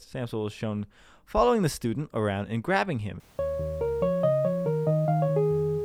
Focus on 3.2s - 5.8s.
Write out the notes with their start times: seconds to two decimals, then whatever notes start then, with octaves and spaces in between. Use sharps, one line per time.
3.39 D#2 C#5
3.60 D#2
3.81 C#2 A#4
4.02 F3 C#5
4.23 C#3 D#5
4.45 F3 C#5
4.66 D#3 A#4
4.87 D#3 D#5
5.08 D#3 F5
5.22 C#5
5.30 D#3
5.36 G#4
5.50 F2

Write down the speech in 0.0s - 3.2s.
Samsel is shown following the student around and grabbing him.